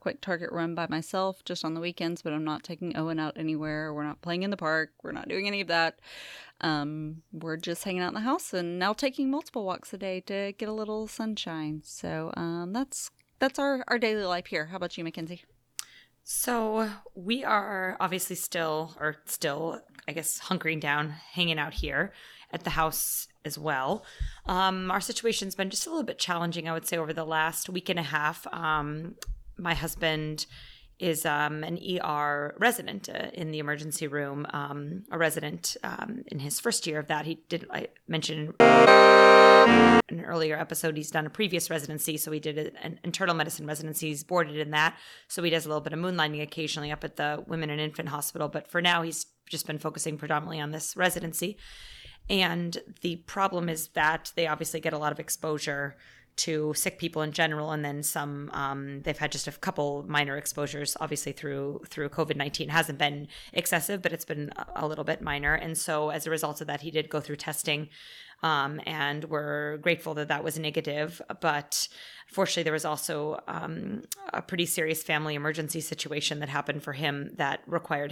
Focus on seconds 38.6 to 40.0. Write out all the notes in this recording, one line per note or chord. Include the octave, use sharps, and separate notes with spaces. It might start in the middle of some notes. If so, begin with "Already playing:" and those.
Already playing: C3 D#3 A#3
G3 C4 G4 A#4 D#5
F2 D3 G3 A#3